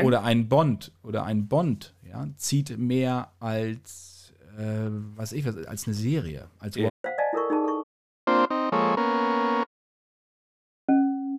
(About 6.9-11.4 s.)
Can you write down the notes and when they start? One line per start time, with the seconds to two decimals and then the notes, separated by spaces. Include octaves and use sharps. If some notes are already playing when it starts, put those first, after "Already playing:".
7.04 C5 F5 F#5
7.18 D5 D#5 F5 G#5 A5
7.33 E4 A4 A#4 C#6
7.50 D#4 G#4 A5
7.64 A4 C#6
8.27 A#3 C4 D4 F4 C5
8.50 C4 D#4
8.72 F3 G#3 A#3 A4 C#5
8.97 A#3 B3 C#4 A#4
10.89 C#4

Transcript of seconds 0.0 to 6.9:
So, oder ein Bond, oder ein Bond, ja, zieht mehr als, äh, was ich was, als eine Serie, als yeah.